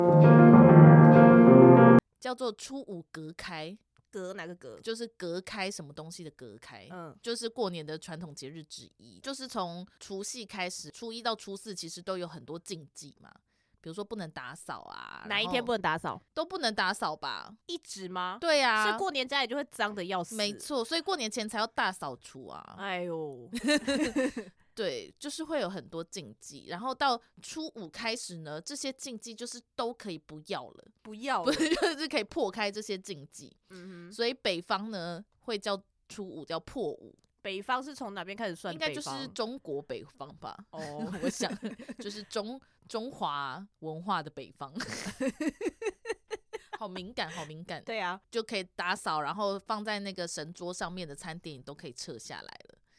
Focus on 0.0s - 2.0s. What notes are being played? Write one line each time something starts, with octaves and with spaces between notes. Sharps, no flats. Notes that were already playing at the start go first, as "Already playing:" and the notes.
Already playing: F3
D#3
A#3
F4
F2
D#3
A#3
F3
A#3
F4
C3
F3
A#3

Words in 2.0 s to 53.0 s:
叫做初五隔开。隔哪个隔？就是隔开什么东西的隔开，嗯，就是过年的传统节日之一。就是从除夕开始，初一到初四其实都有很多禁忌嘛，比如说不能打扫啊，哪一天不能打扫？都不能打扫吧？一直吗？对呀、啊，所以过年家里就会脏的要死。没错，所以过年前才要大扫除啊！哎呦。对，就是会有很多禁忌，然后到初五开始呢，这些禁忌就是都可以不要了，不要了，就是可以破开这些禁忌。嗯哼，所以北方呢会叫初五叫破五。北方是从哪边开始算？应该就是中国北方吧？哦， 我想就是中中华文化的北方。好敏感，好敏感。对啊，就可以打扫，然后放在那个神桌上面的餐点，你都可以撤下来了。